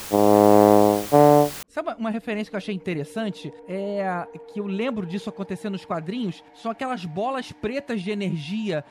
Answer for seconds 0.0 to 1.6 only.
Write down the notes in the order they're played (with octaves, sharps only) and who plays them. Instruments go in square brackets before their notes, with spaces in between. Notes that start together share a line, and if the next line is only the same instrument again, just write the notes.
[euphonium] G#2
D3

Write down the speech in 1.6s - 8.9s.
Sabe uma- referência que eu achei interessante? É a- que eu lembro disso acontecer nos quadrinhos. São aquelas bolas pretas de energia.